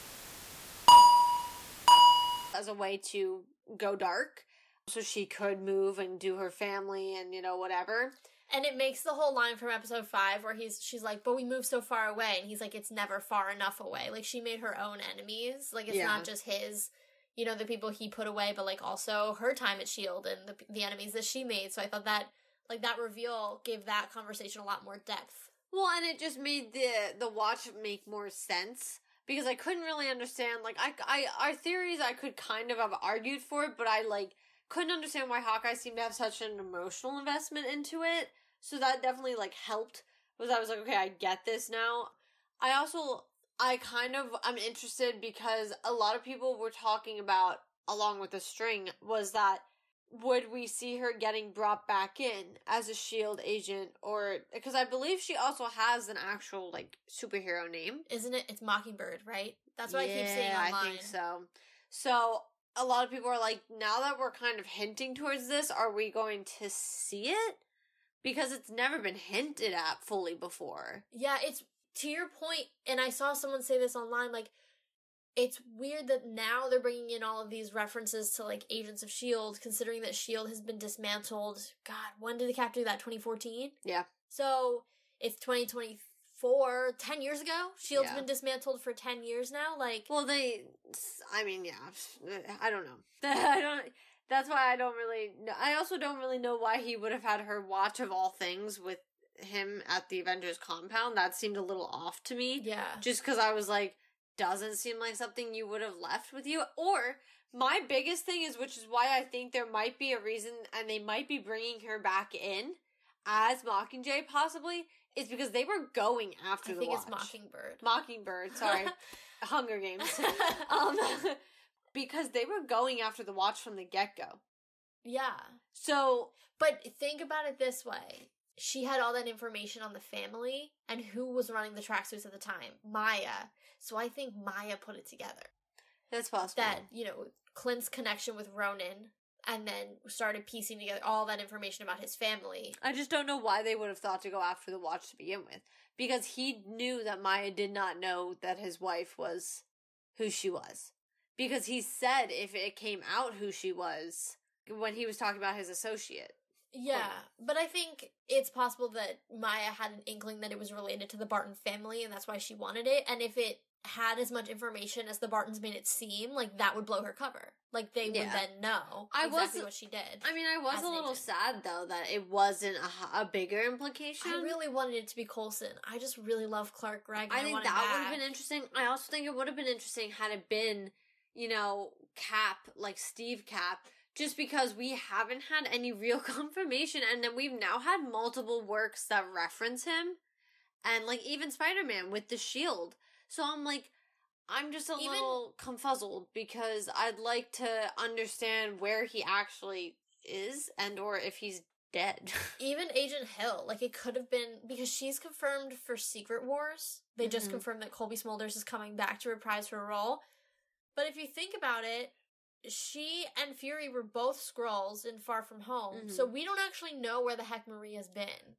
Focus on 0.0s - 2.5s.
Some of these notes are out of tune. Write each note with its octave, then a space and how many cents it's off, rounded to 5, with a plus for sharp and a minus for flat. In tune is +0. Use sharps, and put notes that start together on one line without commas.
B5 -35
B5 -30